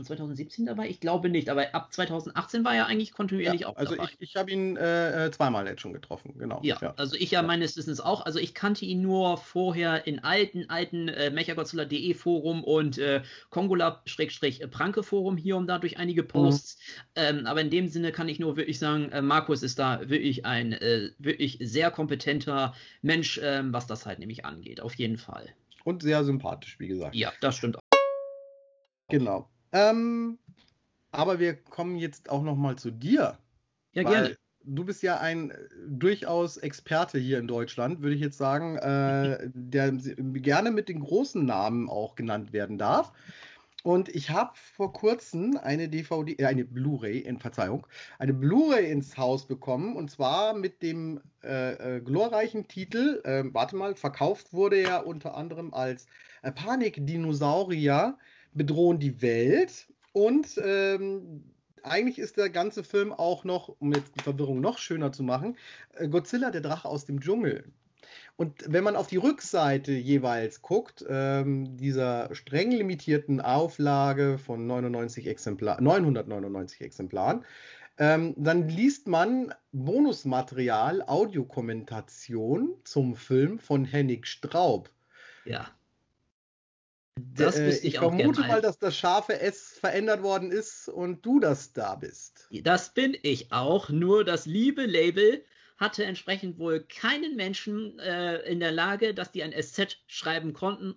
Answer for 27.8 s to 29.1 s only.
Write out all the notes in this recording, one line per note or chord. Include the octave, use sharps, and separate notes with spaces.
C#5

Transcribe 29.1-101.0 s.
Genau. Ähm, aber wir kommen jetzt auch noch mal zu dir. Ja, gerne. Du bist ja ein durchaus Experte hier in Deutschland, würde ich jetzt sagen, äh, der gerne mit den großen Namen auch genannt werden darf. Und ich habe vor kurzem eine DVD, äh, eine Blu-ray, in Verzeihung, eine Blu-ray ins Haus bekommen und zwar mit dem äh, äh, glorreichen Titel, äh, warte mal, verkauft wurde er unter anderem als äh, Panik-Dinosaurier bedrohen die Welt und ähm, eigentlich ist der ganze Film auch noch, um jetzt die Verwirrung noch schöner zu machen, äh, Godzilla, der Drache aus dem Dschungel. Und wenn man auf die Rückseite jeweils guckt, ähm, dieser streng limitierten Auflage von 99 Exemplar, 999 Exemplaren, ähm, dann liest man Bonusmaterial, Audiokommentation zum Film von Hennig Straub. Ja. Das äh, ich, ich vermute mal, dass das scharfe S verändert worden ist und du das da bist. Das bin ich auch, nur das liebe Label hatte entsprechend wohl keinen Menschen äh, in der Lage, dass die ein SZ schreiben konnten,